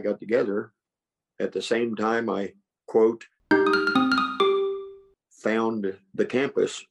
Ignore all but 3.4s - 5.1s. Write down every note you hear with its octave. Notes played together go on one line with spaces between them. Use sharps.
D#4 G4 G6
D#6
F6
F6
C4 D#6
F6
D#6
G4 D6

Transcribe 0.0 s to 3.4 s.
got together. At the same time, I quote